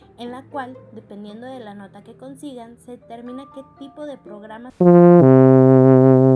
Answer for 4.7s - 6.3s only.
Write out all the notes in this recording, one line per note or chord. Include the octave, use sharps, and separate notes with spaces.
F3
C3